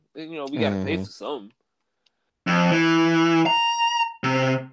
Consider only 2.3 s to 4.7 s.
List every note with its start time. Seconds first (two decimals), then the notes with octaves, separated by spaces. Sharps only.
2.47 F2
2.71 E3
3.46 A#5
4.24 C3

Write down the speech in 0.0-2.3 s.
You know, we gotta pay Mhm. for something.